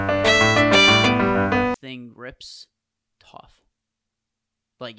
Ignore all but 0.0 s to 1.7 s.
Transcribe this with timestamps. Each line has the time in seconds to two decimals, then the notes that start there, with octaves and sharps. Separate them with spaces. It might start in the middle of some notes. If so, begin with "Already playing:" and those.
Already playing: G2
0.09 D4
0.24 A3 E5
0.41 A2
0.56 D4
0.71 G3 D5
0.88 A2
1.04 B3
1.20 G3
1.35 G2
1.52 B3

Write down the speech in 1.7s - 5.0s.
thing rips tough. Like